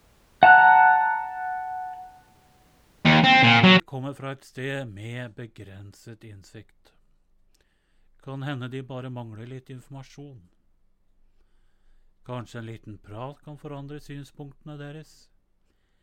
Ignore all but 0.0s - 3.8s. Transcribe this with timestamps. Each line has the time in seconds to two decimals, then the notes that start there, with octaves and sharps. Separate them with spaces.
0.43 F#5 A5 A#5 F#6
3.05 D#2
3.23 C4
3.43 A#2
3.63 F#3